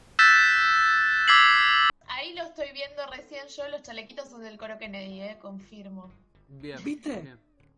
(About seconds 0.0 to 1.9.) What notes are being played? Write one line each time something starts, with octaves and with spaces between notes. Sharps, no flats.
E6 F#6 G6 A6 B6 E7
D6 E6 G#6 B6 C7 F#7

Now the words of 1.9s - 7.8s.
Ahí lo estoy viendo recién yo, los chalequitos son del coro Kennedy, ¿eh? Confirmo. Bien. ¿Viste? bien.